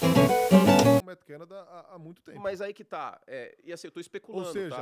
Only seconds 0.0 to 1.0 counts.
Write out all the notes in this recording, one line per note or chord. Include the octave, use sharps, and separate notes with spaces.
E2 E3 C4 C5
E2 B2 D3 C#4 C#5
B4 F#5
F#3 G3 C#4 C5
D2 B3 C#4 F#5 A5
A#2 C#4